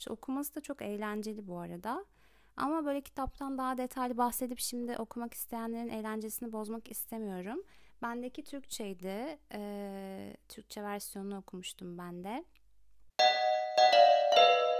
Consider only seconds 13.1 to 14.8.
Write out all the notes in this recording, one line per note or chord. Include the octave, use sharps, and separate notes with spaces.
D#5 F#5
D#5 F#5
D5 F5
F5
B4 D#5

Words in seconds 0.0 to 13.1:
Okuması da çok eğlenceli bu arada. Ama böyle kitaptan daha detaylı bahsedip şimdi okumak isteyenlerin eğlencesini bozmak istemiyorum. Bendeki Türkçeydi. E, Türkçe versiyonunu okumuştum ben de.